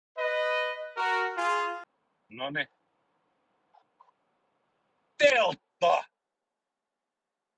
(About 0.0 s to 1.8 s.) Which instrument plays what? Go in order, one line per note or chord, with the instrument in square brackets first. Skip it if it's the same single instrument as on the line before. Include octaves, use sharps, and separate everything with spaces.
[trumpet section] B4 D#5
F#4 A#4
F4 G#4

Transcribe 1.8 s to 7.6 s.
No niin. Teltta!